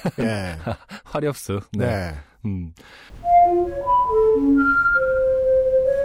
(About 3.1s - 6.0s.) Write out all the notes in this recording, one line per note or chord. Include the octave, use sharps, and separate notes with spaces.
F5
F4
C#5
B5
A4
C#4
F6
C5
C5
C5
C#5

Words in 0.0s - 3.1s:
예. 화렵수. 네. 네. 음.